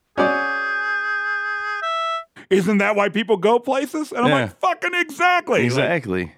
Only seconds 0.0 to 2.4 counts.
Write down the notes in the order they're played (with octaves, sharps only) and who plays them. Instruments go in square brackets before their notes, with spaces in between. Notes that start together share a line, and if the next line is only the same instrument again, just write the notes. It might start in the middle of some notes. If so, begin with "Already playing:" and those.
[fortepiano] C#4 F#4 D5 [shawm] G#4 [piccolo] G6
[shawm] E5